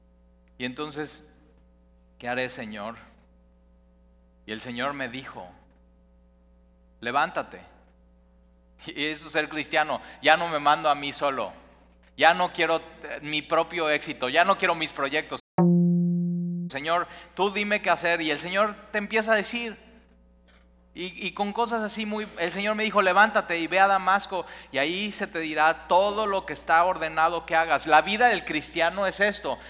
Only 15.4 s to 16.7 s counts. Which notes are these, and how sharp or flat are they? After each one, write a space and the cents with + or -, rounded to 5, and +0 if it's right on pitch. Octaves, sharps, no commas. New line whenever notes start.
F3 -5